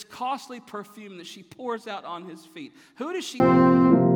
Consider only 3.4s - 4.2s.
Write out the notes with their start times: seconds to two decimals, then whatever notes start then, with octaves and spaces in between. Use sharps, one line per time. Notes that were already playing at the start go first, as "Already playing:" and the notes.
Already playing: C3 F3 A#3 C4 F4
3.90 C3 F3 A#3 F4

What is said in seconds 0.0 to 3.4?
costly perfume that she pours out on his feet. Who does she